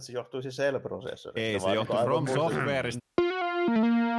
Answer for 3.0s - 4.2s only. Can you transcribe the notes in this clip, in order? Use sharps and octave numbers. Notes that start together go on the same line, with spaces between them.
F4
F#4
F4
A#3
A3
A#3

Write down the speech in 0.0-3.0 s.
että se johtuisi Cell-prosessorista. Ei, se vaan johtui niin From Softwareista,